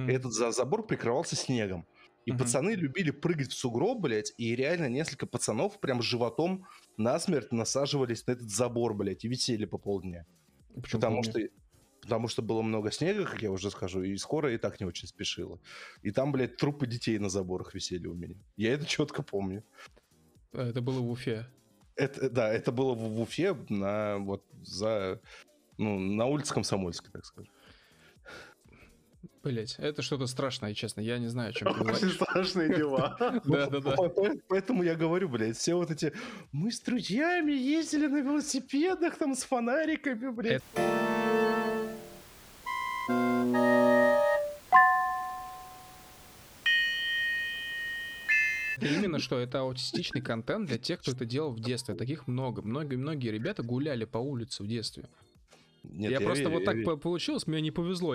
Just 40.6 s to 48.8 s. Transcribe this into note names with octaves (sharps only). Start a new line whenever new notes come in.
D#3 G3 A3 A#3 F4 A4
B5 C6
B2 C5 F5
D5 D#5 G#5 A#5
F#5 C6 A6
A#6 D#7 F#7 G7
A6 C7 D#7 E7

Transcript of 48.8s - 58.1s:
Это именно что, это аутистичный контент для тех, кто это делал в детстве. Таких много. Многие-многие ребята гуляли по улице в детстве. Нет, я, я просто я, вот я, так я... получилось, мне не повезло.